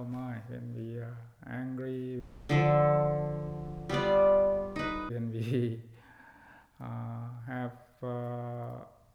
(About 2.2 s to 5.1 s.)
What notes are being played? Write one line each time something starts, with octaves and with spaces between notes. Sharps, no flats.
D3 F3 A4
G3 B3 F4 D5
D#4 B4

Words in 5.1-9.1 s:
when we uh, have a